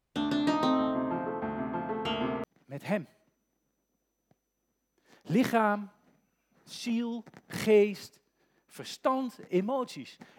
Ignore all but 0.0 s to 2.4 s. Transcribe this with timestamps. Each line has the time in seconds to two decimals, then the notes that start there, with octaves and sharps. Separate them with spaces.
0.16 D2 D4
0.31 C3 D4
0.47 F3 D#4
0.63 A3 C4
0.79 D2
0.95 C3
1.11 F3
1.26 A3
1.42 D2
1.57 C3
1.73 F3
1.89 A3
2.05 D2 A#3
2.21 C3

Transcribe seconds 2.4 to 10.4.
met Hem. Lichaam, ziel, geest, verstand, emoties.